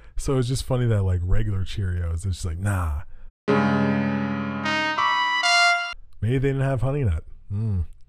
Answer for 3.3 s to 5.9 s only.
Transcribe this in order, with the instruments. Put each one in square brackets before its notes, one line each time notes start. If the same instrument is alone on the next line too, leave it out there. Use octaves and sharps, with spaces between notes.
[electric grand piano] G2 C#3 G#3
[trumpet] D#4
[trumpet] B5 [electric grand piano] C#6 D6 E6
[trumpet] F5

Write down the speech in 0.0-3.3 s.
So it's just funny that like regular Cheerios, it's just like, nah,